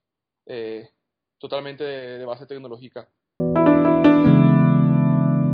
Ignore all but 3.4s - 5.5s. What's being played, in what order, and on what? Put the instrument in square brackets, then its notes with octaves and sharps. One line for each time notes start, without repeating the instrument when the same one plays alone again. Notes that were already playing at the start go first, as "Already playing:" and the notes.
Already playing: [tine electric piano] E3 B3 F#4 B4 D5
[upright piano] E4
D4
E4
D4
[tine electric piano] C#3 E3 G#3 B3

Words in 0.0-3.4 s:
eh, totalmente de, base tecnológica.